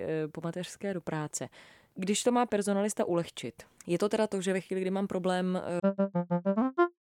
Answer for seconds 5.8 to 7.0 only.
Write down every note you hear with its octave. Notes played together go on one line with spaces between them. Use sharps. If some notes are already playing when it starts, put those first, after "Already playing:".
G3
G3
F3
F3
G3
A3
C4
F4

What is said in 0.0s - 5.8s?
eh, po mateřské do práce. Když to má personalista ulehčit, je to teda to, že ve chvíli, kdy mám problém,